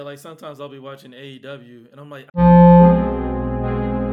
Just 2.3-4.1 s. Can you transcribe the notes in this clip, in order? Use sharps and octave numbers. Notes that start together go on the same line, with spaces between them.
B1 F3
B2 G#3 C4 G#4
B1
B2 G#3 C4 G#4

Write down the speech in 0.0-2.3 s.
like sometimes I'll be watching AEW and I'm like,